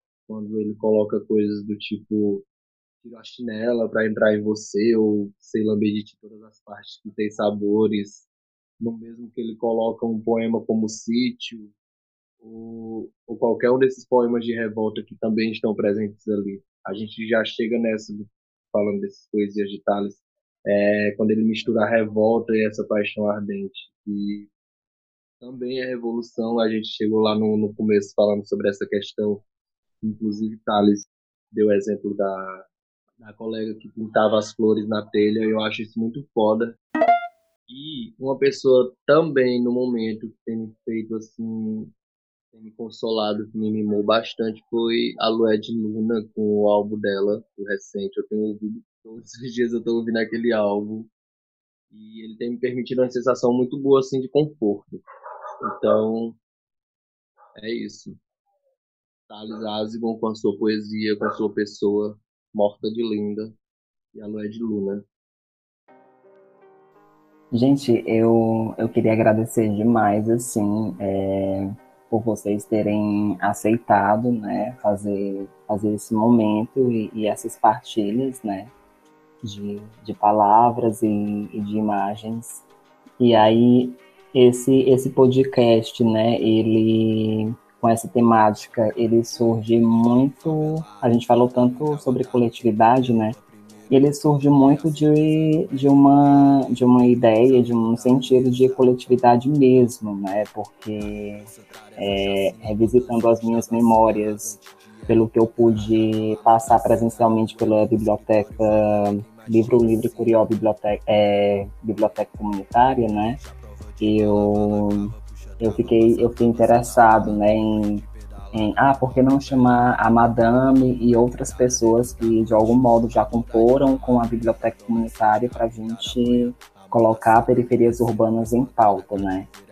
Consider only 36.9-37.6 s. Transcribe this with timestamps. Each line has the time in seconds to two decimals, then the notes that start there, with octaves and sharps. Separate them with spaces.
36.95 D#4
37.01 E5
37.08 F5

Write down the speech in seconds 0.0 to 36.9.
quando ele coloca coisas do tipo tira a chinela para entrar em você ou sei lá medite todas as partes que tem sabores no mesmo que ele coloca um poema como sítio ou, ou qualquer um desses poemas de revolta que também estão presentes ali a gente já chega nessa falando dessas poesias de Tales é, quando ele mistura a revolta e essa paixão ardente. E também a revolução, a gente chegou lá no, no começo falando sobre essa questão, inclusive Thales deu exemplo da, da colega que pintava as flores na telha, eu acho isso muito foda.